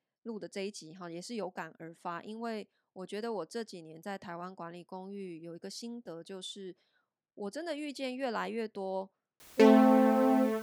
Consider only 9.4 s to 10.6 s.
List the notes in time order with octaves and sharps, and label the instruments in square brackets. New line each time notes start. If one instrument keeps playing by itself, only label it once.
[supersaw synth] A3 [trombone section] C4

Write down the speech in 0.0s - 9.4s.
录的这一集哈，也是有感而发，因为我觉得我这几年在台湾管理公寓有一个心得，就是我真的遇见越来越多